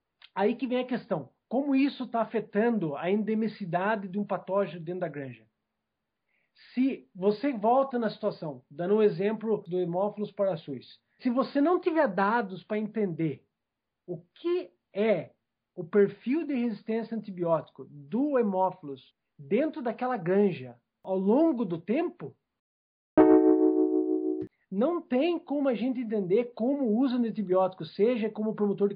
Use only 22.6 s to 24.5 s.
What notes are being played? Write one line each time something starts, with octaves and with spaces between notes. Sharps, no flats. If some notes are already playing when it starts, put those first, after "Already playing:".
D#4 F#4 A4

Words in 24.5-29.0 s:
não tem como a gente entender como o uso de antibióticos, seja como promotor de